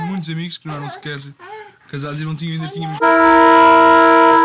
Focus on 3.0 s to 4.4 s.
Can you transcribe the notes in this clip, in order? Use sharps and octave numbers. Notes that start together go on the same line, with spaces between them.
E4 A#4